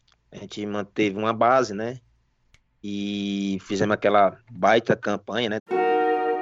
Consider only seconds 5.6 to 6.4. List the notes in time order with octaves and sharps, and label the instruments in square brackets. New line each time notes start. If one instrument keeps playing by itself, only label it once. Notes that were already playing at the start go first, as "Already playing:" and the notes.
[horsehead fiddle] D#4 A#4 [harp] F#4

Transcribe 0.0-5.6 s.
A gente manteve uma base, né? E fizemos aquela baita campanha, né?